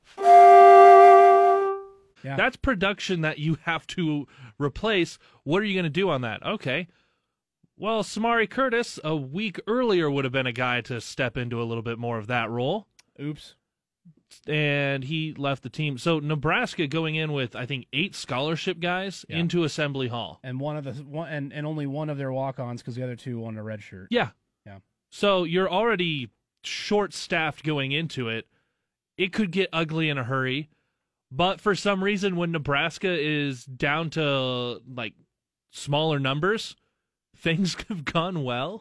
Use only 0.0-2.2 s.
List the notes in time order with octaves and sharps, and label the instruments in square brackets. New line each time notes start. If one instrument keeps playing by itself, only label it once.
[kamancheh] G4 [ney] F5